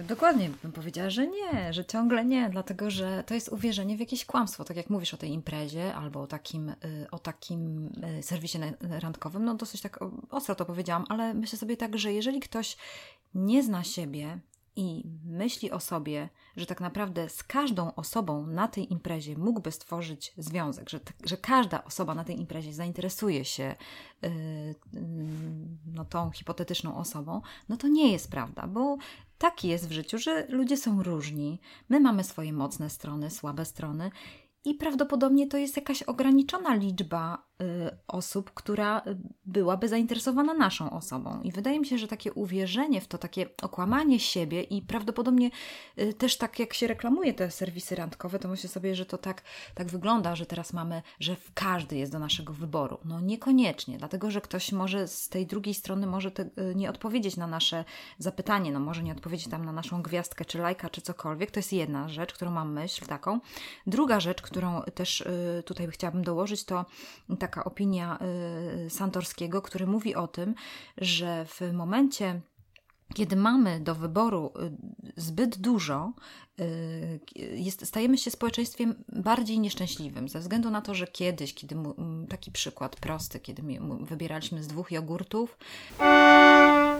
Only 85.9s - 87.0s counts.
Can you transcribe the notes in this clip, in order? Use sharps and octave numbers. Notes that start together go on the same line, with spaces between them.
D4 F#4 F#5